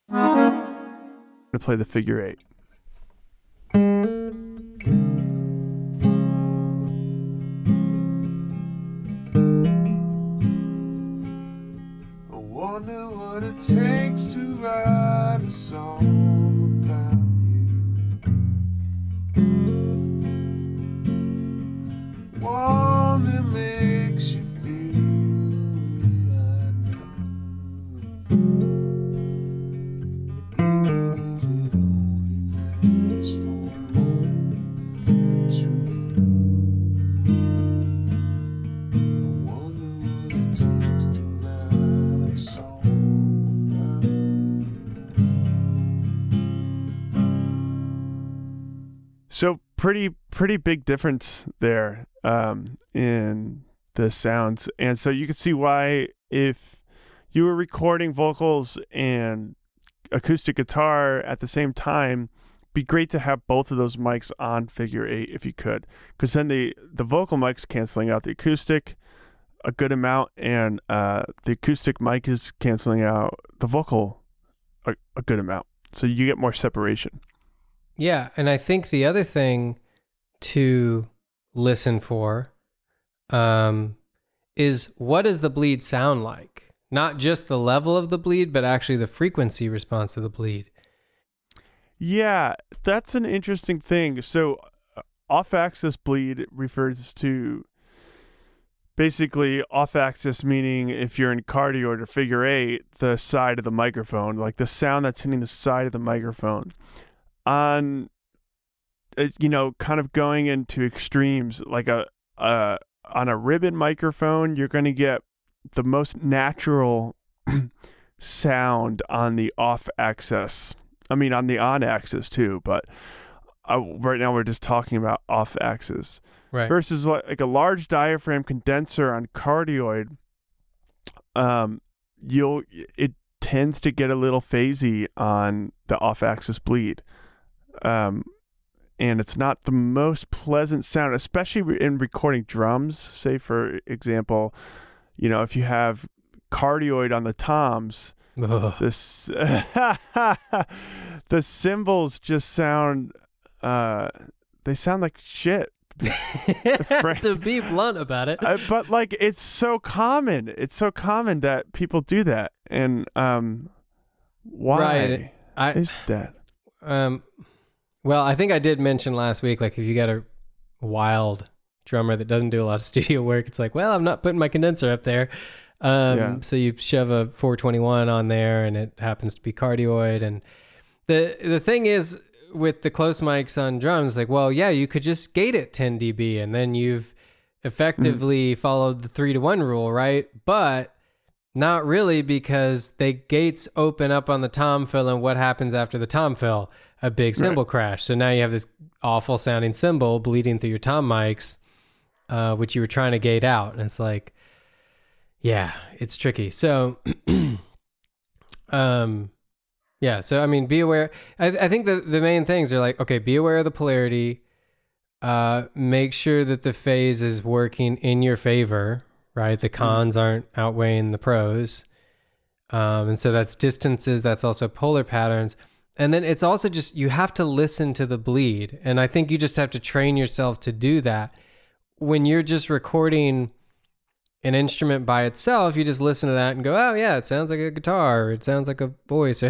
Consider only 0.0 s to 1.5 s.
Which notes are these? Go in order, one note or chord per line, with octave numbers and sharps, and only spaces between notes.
G#3 B3
D#4
A#3 C#4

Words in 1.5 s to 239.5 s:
to play the figure eight. So pretty pretty big difference there um, in the sounds. And so you can see why if you were recording vocals and acoustic guitar at the same time, be great to have both of those mics on figure 8 if you could cuz then the the vocal mic's canceling out the acoustic a good amount and uh, the acoustic mic is canceling out the vocal a, a good amount. So you get more separation. Yeah, and I think the other thing to listen for um, is what does the bleed sound like? Not just the level of the bleed, but actually the frequency response to the bleed. Yeah, that's an interesting thing. So, uh, off axis bleed refers to basically off axis, meaning if you're in cardioid or figure eight, the side of the microphone, like the sound that's hitting the side of the microphone. On, uh, you know, kind of going into extremes, like a, a on a ribbon microphone, you're going to get the most natural sound on the off axis. I mean, on the on axis too, but uh, right now we're just talking about off axis. Right. Versus like, like a large diaphragm condenser on cardioid, um, you'll it tends to get a little phasey on the off axis bleed. Um, and it's not the most pleasant sound, especially in recording drums. Say, for example, you know, if you have cardioid on the toms, Ugh. this the cymbals just sound uh they sound like shit. to be blunt about it. Uh, but like it's so common. It's so common that people do that. And um why Right. I is that? um well, I think I did mention last week like if you got a wild drummer that doesn't do a lot of studio work, it's like, well, I'm not putting my condenser up there. Um Yeah. so you shove a 421 on there and it happens to be cardioid and the the thing is with the close mics on drums like, well, yeah, you could just gate it 10 dB and then you've effectively followed the 3 to 1 rule, right? But not really because the gates open up on the tom fill and what happens after the tom fill? A big cymbal crash. So now you have this awful sounding cymbal bleeding through your tom mics, uh, which you were trying to gate out. And it's like, yeah, it's tricky. So, um, yeah. So I mean, be aware. I, I think the the main things are like, okay, be aware of the polarity. Uh, make sure that the phase is working in your favor, right? The cons aren't outweighing the pros. Um, and so that's distances, that's also polar patterns. And then it's also just, you have to listen to the bleed. And I think you just have to train yourself to do that. When you're just recording an instrument by itself, you just listen to that and go, oh, yeah, it sounds like a guitar, or it sounds like a voice, or